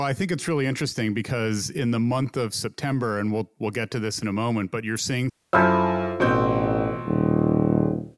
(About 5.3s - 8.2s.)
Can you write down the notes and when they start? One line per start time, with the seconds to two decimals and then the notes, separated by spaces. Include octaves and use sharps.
5.53 F#2 F3 E4 A4 E6
6.20 A1 B2 C4 G6
7.06 D#1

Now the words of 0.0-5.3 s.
I think it's really interesting because in the month of September, and we'll we'll get to this in a moment, but you're seeing